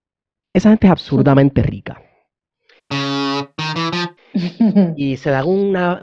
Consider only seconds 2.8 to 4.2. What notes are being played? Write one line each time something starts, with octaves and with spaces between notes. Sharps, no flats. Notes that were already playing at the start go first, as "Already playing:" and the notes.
C#3
D#3
E3
F3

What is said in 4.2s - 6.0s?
y se da una